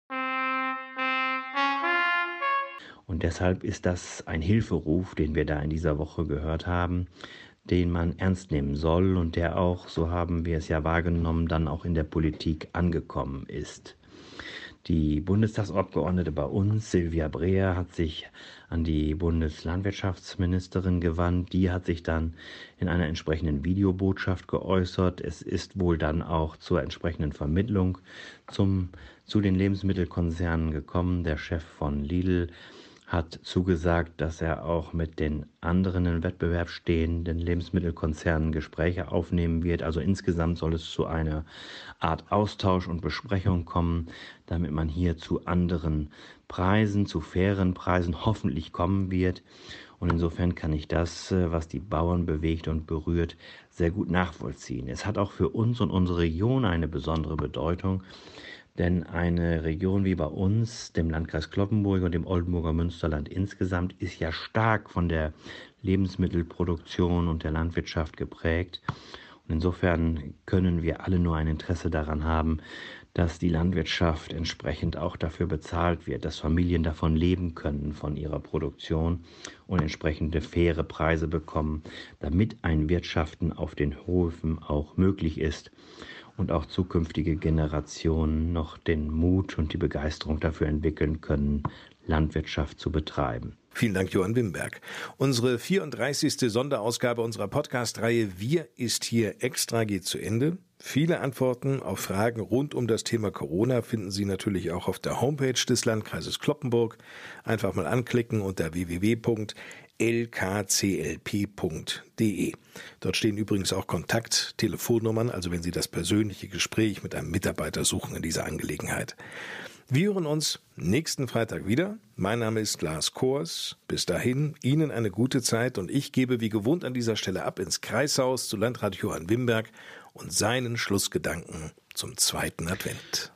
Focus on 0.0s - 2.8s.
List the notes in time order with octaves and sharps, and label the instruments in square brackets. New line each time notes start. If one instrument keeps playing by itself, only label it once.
[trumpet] C4
C4
C#4
F4
C#5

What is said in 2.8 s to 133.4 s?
Und deshalb ist das ein Hilferuf, den wir da in dieser Woche gehört haben, den man ernst nehmen soll und der auch, so haben wir es ja wahrgenommen, dann auch in der Politik angekommen ist. Die Bundestagsabgeordnete bei uns, Silvia Breer, hat sich an die Bundeslandwirtschaftsministerin gewandt. Die hat sich dann in einer entsprechenden Videobotschaft geäußert. Es ist wohl dann auch zur entsprechenden Vermittlung zum, zu den Lebensmittelkonzernen gekommen. Der Chef von Lidl hat zugesagt, dass er auch mit den anderen im Wettbewerb stehenden Lebensmittelkonzernen Gespräche aufnehmen wird. Also insgesamt soll es zu einer Art Austausch und Besprechung kommen, damit man hier zu anderen Preisen, zu fairen Preisen hoffentlich kommen wird. Und insofern kann ich das, äh, was die Bauern bewegt und berührt, sehr gut nachvollziehen. Es hat auch für uns und unsere Region eine besondere Bedeutung, denn eine Region wie bei uns, dem Landkreis Kloppenburg und dem Oldenburger Münsterland insgesamt, ist ja stark von der Lebensmittelproduktion und der Landwirtschaft geprägt. Und insofern können wir alle nur ein Interesse daran haben, dass die Landwirtschaft entsprechend auch dafür bezahlt wird, dass Familien davon leben können, von ihrer Produktion und entsprechende faire Preise bekommen, damit ein Wirtschaften auf den Höfen auch möglich ist und auch zukünftige Generationen noch den Mut und die Begeisterung dafür entwickeln können, Landwirtschaft zu betreiben. Vielen Dank, Johann Wimberg. Unsere 34. Sonderausgabe unserer Podcast-Reihe Wir ist hier extra geht zu Ende. Viele Antworten auf Fragen rund um das Thema Corona finden Sie natürlich auch auf der Homepage des Landkreises Kloppenburg. Einfach mal anklicken unter www.lkclp.de. Dort stehen übrigens auch Kontakt, Telefonnummern, also wenn Sie das persönliche Gespräch mit einem Mitarbeiter suchen in dieser Angelegenheit. Wir hören uns nächsten Freitag wieder. Mein Name ist Lars Kors. Bis dahin Ihnen eine gute Zeit und ich gebe wie gewohnt an dieser Stelle ab ins Kreishaus zu Landrat Johann Wimberg und seinen Schlussgedanken zum zweiten Advent.